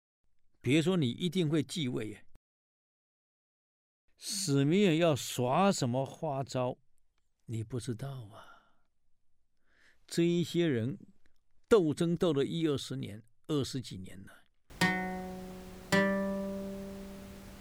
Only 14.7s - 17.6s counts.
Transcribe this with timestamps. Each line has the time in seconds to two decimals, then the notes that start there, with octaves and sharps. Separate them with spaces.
14.81 F#3
15.92 G3